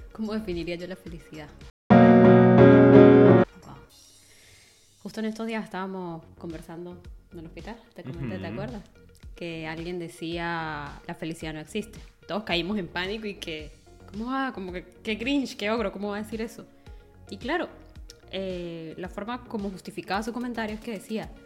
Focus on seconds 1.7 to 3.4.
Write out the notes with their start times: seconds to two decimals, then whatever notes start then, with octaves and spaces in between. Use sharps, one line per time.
1.90 B2 F#3 A#3
2.24 B2 F#3 A#3
2.58 B2 G#3 C#4
2.92 B2 G#3 C#4
3.25 A#2 F#3